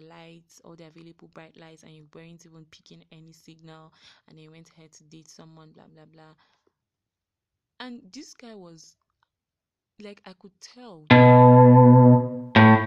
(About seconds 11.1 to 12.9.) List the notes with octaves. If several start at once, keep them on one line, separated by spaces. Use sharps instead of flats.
B2
A2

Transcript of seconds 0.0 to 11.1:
lights, all the available bright lights, and you weren't even picking any signal, and you went ahead to date someone, blah blah blah. And this guy was like I could tell